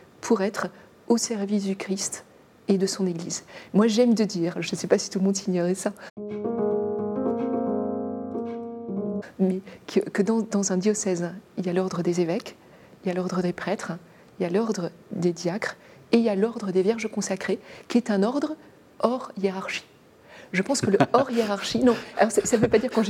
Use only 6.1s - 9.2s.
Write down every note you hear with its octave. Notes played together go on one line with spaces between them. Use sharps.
G#3
G#3
A#3
G#3
G#3
G#3
C4
A#3
C4
A#3
G#3
A#3
G3
G#3
G3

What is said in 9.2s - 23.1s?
mais que, dans, un diocèse, il y a l'ordre des évêques, il y a l'ordre des prêtres, il y a l'ordre des diacres, et il y a l'ordre des vierges consacrées, qui est un ordre hors hiérarchie. Je pense que le hors hiérarchie, non, alors ça ne veut pas dire, quand je